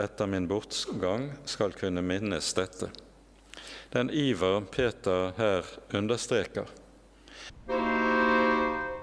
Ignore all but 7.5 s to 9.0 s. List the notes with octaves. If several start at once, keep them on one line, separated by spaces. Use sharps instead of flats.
A#3 D#4 E4 F#4 G4 C5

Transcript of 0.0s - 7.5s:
etter min bortgang skal kunne minnes dette. Den iver Peter her understreker,